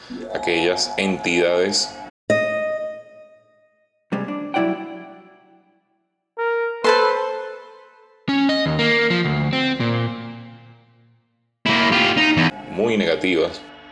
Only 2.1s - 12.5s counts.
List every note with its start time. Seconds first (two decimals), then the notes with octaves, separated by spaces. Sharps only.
2.30 D#5
4.12 C3 G3 G#3
4.28 D4
4.54 F#3 G3 E4 D5 F#5 G5
6.38 A#4
6.84 A4 B4 C5 A5 C6
8.29 C#4
8.49 D#5
8.66 D#2
8.79 A#3
9.10 F3
9.24 D2
9.53 C4
9.80 A#2
11.66 A#3 E4
11.92 F4 G4
12.17 D#4
12.37 E2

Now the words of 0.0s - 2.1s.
Aquellas entidades